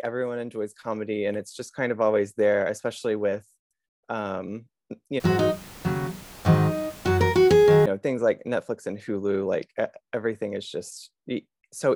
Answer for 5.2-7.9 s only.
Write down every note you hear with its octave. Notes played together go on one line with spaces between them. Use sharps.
G#2 F#3 F#4
D#4
D#2 C#3 F#3
G#2 D#3 F#3 D#4
F#2 F#3 F#4
A#4
F#4
G#4
D#3 F#3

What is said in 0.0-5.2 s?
everyone enjoys comedy and it's just kind of always there especially with um you